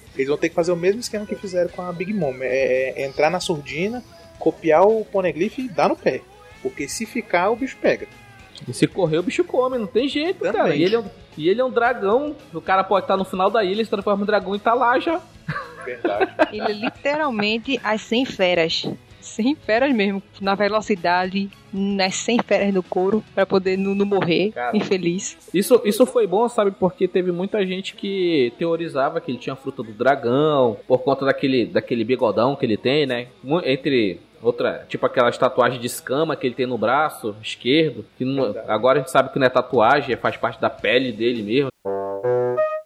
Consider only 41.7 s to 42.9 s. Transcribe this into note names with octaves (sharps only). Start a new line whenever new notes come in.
G2
B2
D#5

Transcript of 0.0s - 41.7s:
Eles vão ter que fazer o mesmo esquema que fizeram com a Big Mom. É, é entrar na surdina, copiar o poneglyph e dar no pé. Porque se ficar, o bicho pega. E se correr, o bicho come, não tem jeito, Também. cara. E ele, é um, e ele é um dragão. O cara pode estar no final da ilha, se transforma em dragão e tá lá já. Verdade. Ele é literalmente as 100 feras. 100 feras mesmo, na velocidade, nas 100 feras do couro, pra poder não, não morrer, Cara. infeliz. Isso, isso foi bom, sabe? Porque teve muita gente que teorizava que ele tinha a fruta do dragão, por conta daquele, daquele bigodão que ele tem, né? Entre outra, tipo aquelas tatuagens de escama que ele tem no braço esquerdo, que não- agora a gente sabe que não é tatuagem, é- faz parte da pele dele mesmo,